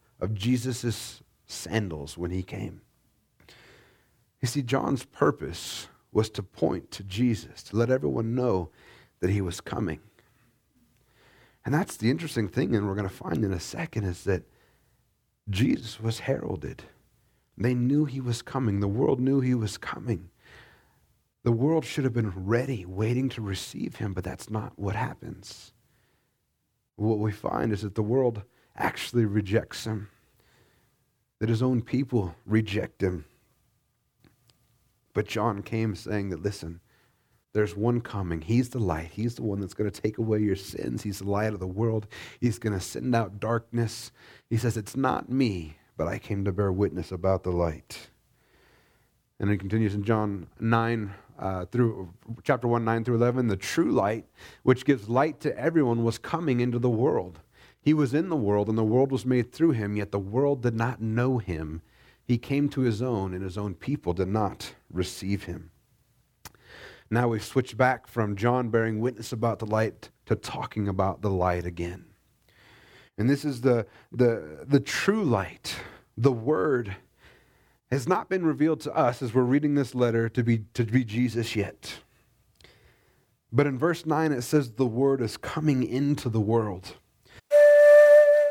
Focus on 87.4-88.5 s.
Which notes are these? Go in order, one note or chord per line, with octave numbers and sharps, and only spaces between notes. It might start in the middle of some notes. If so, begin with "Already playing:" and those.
D5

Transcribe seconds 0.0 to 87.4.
of Jesus' sandals when he came. You see, John's purpose was to point to Jesus, to let everyone know that he was coming. And that's the interesting thing, and we're going to find in a second, is that Jesus was heralded. They knew he was coming. The world knew he was coming. The world should have been ready, waiting to receive him, but that's not what happens. What we find is that the world actually rejects him, that his own people reject him. But John came saying that, listen, there's one coming. He's the light. He's the one that's going to take away your sins. He's the light of the world. He's going to send out darkness. He says, It's not me, but I came to bear witness about the light. And it continues in John 9 uh, through chapter 1, 9 through 11. The true light, which gives light to everyone, was coming into the world. He was in the world, and the world was made through him, yet the world did not know him. He came to his own, and his own people did not receive him. Now we've switched back from John bearing witness about the light to talking about the light again. And this is the, the, the true light, the Word has not been revealed to us as we're reading this letter to be, to be Jesus yet. But in verse 9, it says the word is coming into the world.